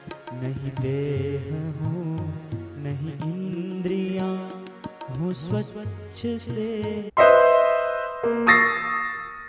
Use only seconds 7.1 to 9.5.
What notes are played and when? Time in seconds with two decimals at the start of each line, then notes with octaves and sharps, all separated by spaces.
7.17 B4 C5 D#5 E5 C6
8.23 A#3
8.47 C#6 D#6 E6 A6 A#6 C7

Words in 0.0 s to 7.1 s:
नहीं देह हूँ, नहीं इंद्रिया हूँ, स्वच्छ से